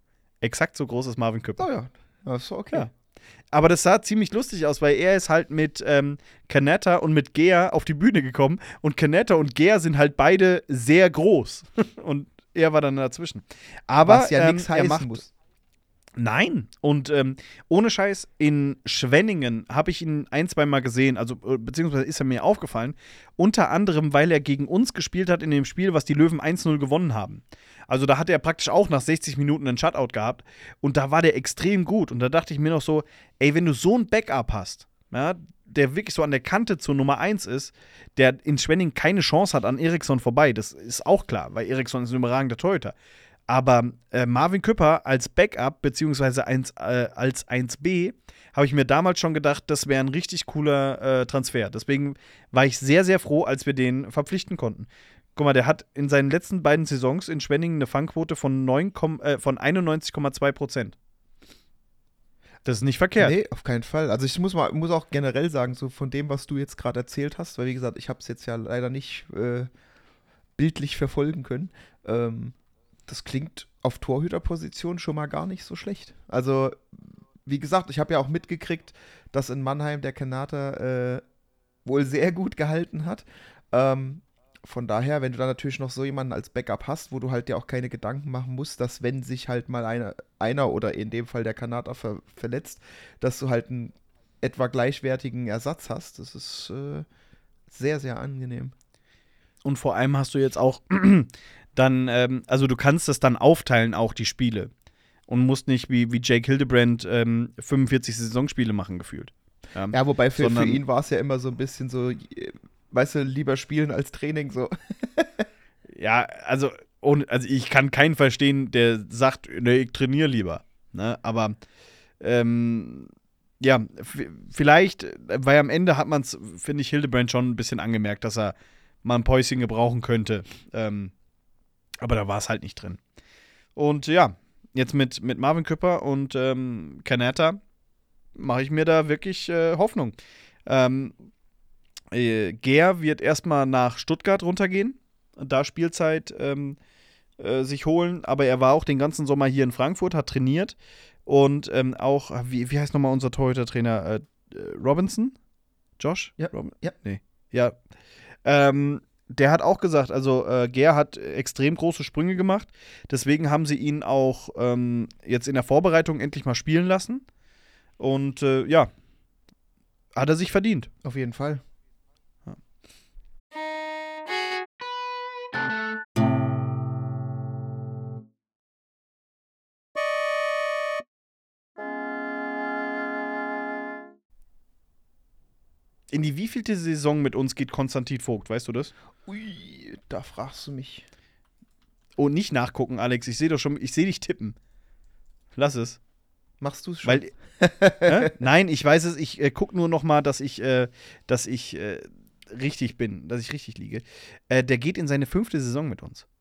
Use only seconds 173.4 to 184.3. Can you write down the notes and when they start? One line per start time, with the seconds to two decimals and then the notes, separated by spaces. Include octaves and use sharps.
173.53 D#4
174.28 F#4 G#4
174.81 B4
175.54 C3 A3 C4 A5 F#6 A6
175.70 A3
176.16 A2 C3
179.96 D5 D#5 C#6
181.78 G#3 B3 C#4 F4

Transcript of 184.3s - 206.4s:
In die wievielte Saison mit uns geht Konstantin Vogt, weißt du das? Ui, da fragst du mich. Oh, nicht nachgucken, Alex. Ich sehe doch schon, ich sehe dich tippen. Lass es. Machst du es schon? Weil, Hä? Nein, ich weiß es. Ich äh, guck nur noch mal, dass ich, äh, dass ich äh, richtig bin, dass ich richtig liege. Äh, der geht in seine fünfte Saison mit uns.